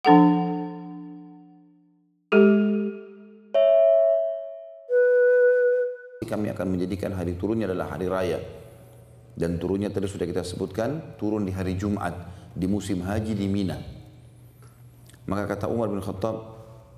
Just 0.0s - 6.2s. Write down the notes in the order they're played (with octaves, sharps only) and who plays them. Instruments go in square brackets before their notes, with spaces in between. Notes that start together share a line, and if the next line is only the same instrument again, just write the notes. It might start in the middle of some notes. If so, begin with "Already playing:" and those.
[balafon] F3 D4 A4 F#5
G#3 G4 A4
[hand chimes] C#5 E5
[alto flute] B4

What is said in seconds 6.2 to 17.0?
kami akan menjadikan hari turunnya adalah hari raya. Dan turunnya tadi sudah kita sebutkan, turun di hari Jumat, di musim haji di Mina. Maka kata Umar bin Khattab,